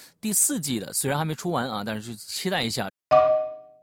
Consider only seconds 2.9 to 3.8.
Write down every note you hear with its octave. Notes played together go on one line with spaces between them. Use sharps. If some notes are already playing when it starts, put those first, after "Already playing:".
D#5 F#5 D6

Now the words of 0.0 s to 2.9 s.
第四季的，虽然还没出完啊，但是就期待一下。